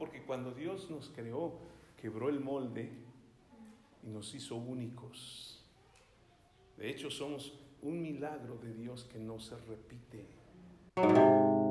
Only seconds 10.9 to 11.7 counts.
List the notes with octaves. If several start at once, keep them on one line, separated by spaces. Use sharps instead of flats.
F#3
G#2
B2
C3